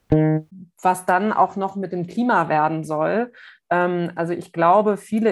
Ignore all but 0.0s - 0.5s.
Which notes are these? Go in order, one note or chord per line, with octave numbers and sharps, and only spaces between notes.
D#3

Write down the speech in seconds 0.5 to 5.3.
was dann auch noch mit dem Klima werden soll. Ähm, also ich glaube, viele